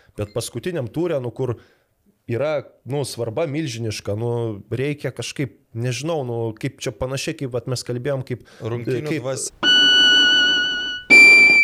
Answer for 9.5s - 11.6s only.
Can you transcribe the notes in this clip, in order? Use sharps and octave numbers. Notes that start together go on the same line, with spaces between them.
F#6
D7